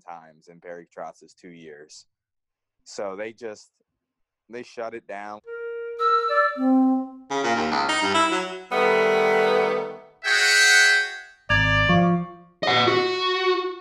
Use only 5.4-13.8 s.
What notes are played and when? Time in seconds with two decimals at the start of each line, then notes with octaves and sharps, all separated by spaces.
5.46 A#4
5.99 A#4 E6
6.29 D5
6.56 C4
7.30 C#3
7.44 A#2
7.56 D#2
7.71 C#2
7.89 D#4
8.02 G2
8.14 E4
8.32 F#3
8.72 D#3 G3 A3 B3
10.25 F#4 G#4 C#5 E5 F#5 G5
11.50 G#1 D5 A#5 G#6 F7
11.89 F3 F5 C#6
12.63 D#5 F#5
12.88 F#4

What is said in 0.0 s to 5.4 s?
times in Barry Trotz's two years. So they just they shut it down